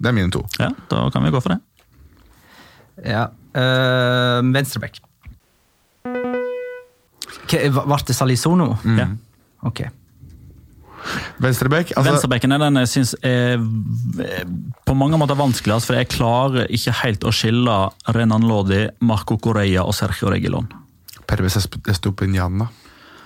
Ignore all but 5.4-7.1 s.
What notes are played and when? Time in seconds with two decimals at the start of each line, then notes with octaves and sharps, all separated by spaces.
6.05 B3
6.15 B4
6.24 B3
6.33 B4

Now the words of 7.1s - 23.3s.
Ke- Ble det Salisono? Ja. Ok. Venstrebekk. Altså, Venstrebekken er den jeg syns er på mange måter vanskeligst, for jeg klarer ikke helt å skille Renan Lodi, Marco Correia og Sergio Regilon. Pervez Estopiniana.